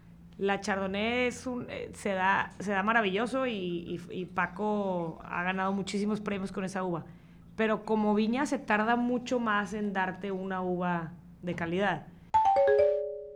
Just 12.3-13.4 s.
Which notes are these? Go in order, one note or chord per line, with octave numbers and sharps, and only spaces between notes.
A5
G5
C#5
G#4
D5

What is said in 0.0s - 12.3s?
La Chardonnay es un, eh, se, da, maravilloso y, y Paco ha ganado muchísimos premios con esa uva pero como viña se tarda mucho más en darte una uva de calidad.